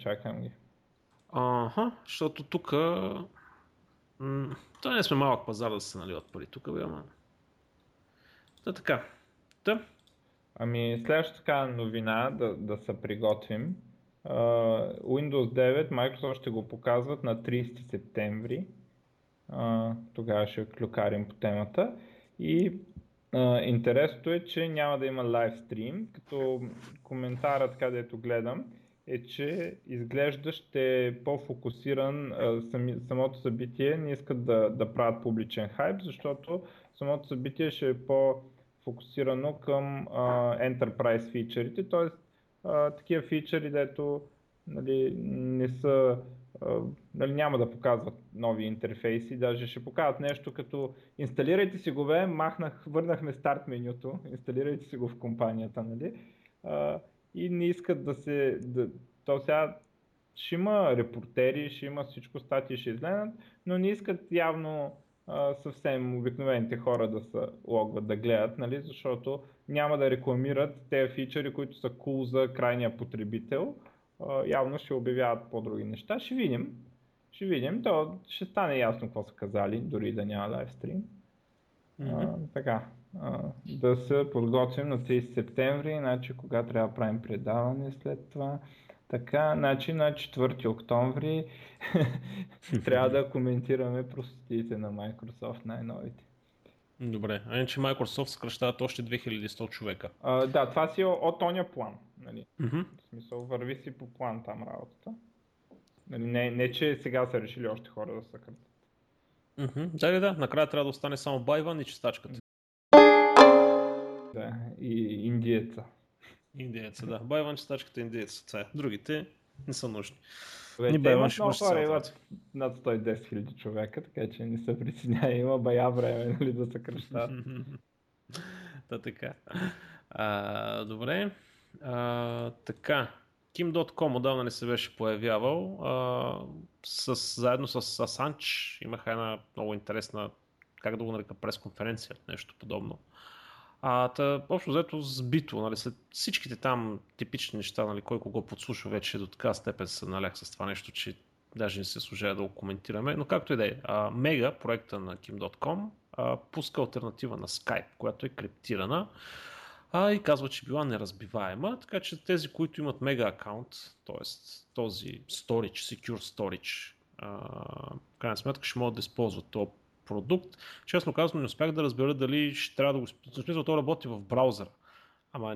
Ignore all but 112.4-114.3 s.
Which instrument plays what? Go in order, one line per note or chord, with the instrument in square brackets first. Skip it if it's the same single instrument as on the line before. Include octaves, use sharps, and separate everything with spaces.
[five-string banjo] D4 G#4
[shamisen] C#3 C4 D5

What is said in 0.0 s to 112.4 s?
чакам ги. Ага, защото тук м- това не сме малък пазар да се наливат пари тук, бе, ама. Да, така. Да. Ами, следващата така новина, да, да се приготвим. Uh, Windows 9, Microsoft ще го показват на 30 септември. Uh, тогава ще клюкарим по темата. И Uh, интересното е, че няма да има лайвстрим, като коментарът, където гледам, е, че изглежда ще е по-фокусиран сами, самото събитие, не искат да, да правят публичен хайп, защото самото събитие ще е по-фокусирано към uh, enterprise фичерите, т.е. Такива фичери, дето нали, не са нали, няма да показват нови интерфейси, даже ще покажат нещо като инсталирайте си го, бе, махнах, върнахме старт менюто, инсталирайте си го в компанията, нали? А, и не искат да се... Да, то сега ще има репортери, ще има всичко, статии ще изгледат, но не искат явно а, съвсем обикновените хора да се логват да гледат, нали? защото няма да рекламират тези фичери, които са cool за крайния потребител, явно ще обявяват по-други неща. Ще видим. Ще видим. То ще стане ясно какво са казали, дори да няма лайвстрим. Mm-hmm. А, така. А, да се подготвим на 30 септември, значи кога трябва да правим предаване след това. Така, значи на 4 октомври трябва да коментираме простотиите на Microsoft най-новите. Добре, а иначе Microsoft съкръщават още 2100 човека. А, да, това си е от оня план. Нали? Mm-hmm. В смисъл, върви си по план там работата. Нали, не, не, че сега са решили още хора да съкратят. Mm-hmm. Да, да, да. Накрая трябва да остане само Байван и чистачката.